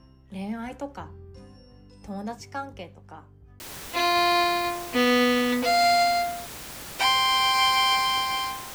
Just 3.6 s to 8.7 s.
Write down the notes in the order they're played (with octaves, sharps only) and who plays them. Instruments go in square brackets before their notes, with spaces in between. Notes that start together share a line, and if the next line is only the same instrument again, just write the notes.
[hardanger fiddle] F4
B3
F5
[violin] G5 C6